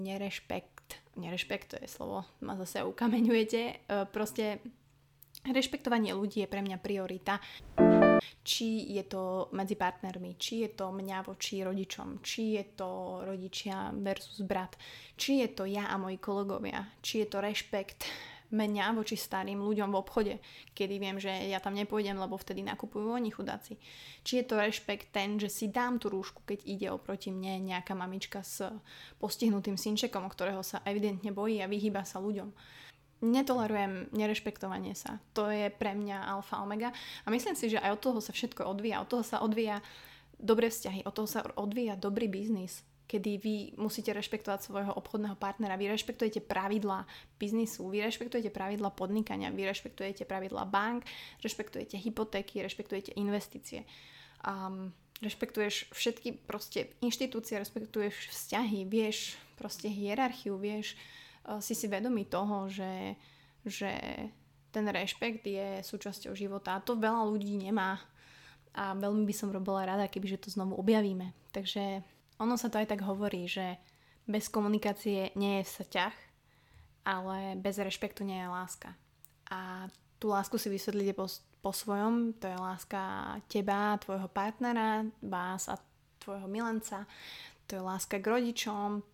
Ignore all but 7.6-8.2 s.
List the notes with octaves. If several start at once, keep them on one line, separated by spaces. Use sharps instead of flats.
F3 A3 D4 E5
D5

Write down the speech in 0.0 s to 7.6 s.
nerešpekt nerešpekt, to je slovo, ma zase ukameňujete, e, proste Rešpektovanie ľudí je pre mňa priorita,